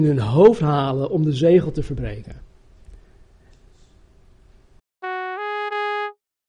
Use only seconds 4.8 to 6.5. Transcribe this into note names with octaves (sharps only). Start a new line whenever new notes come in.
F#4
G#4
G#4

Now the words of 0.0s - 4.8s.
hun hoofd halen om de zegel te verbreken.